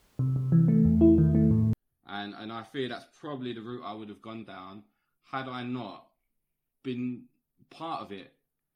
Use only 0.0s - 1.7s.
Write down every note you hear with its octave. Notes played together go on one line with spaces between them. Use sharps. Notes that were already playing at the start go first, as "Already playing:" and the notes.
C3
C3
E3
A3
E2
E4
D#3
A3
A2